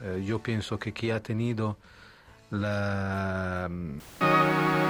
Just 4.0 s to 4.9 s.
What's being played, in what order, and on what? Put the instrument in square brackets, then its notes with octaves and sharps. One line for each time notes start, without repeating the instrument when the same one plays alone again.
[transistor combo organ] D#3 F#3 C#4 D#5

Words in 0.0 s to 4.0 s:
Eh, yo pienso que quien ha tenido la,